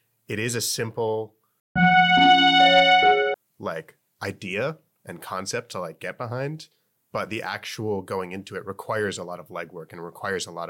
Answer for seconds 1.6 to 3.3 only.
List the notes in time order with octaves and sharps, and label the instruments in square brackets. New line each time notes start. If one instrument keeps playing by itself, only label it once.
[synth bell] F3 [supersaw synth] F#5
[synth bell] C#4
C#5
G#4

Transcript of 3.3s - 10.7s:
like idea and concept to like get behind, but the actual going into it requires a lot of legwork and requires a lot